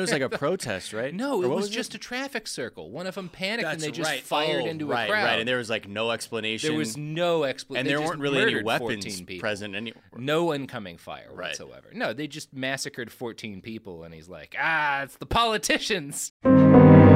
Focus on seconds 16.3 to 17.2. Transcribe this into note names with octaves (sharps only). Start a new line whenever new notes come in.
G2 D#3 G3 C4
B3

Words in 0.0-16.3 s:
was like a protest, right? No, it what was, just a traffic circle. One of them panicked and they just right. fired Oh, into right, a crowd. Right, and there was like no explanation. There was no explanation. and there weren't really any weapons present anywhere. No incoming fire Right. whatsoever. No, they just massacred 14 people, and he's like, ah, it's the politicians